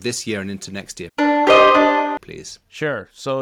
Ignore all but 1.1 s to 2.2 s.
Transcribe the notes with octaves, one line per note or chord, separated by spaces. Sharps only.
D4
G4 C5 D#5
D4